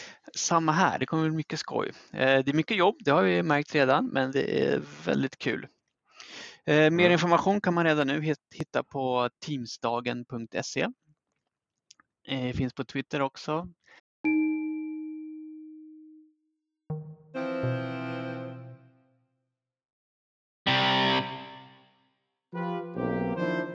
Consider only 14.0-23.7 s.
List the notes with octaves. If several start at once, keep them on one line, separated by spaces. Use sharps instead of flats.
D#4 D7
D#3
E3 F3 C4
B2
C3 G3
F3 F4 G4 B4
B1 A#3 C4 G4
D#3 F3 D4 E4 C5